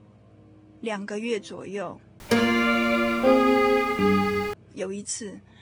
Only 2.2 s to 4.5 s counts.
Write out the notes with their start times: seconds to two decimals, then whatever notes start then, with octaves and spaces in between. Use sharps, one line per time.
2.31 A#3 F4 D5
3.23 C4 G#4
3.99 G2 G#4